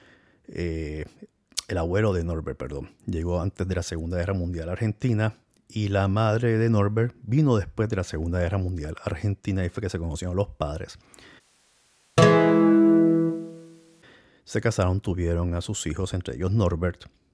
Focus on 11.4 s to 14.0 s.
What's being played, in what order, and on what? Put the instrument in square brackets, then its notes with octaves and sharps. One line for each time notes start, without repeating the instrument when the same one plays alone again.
[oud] E3 G#3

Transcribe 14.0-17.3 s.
Se casaron, tuvieron a sus hijos, entre ellos Norbert.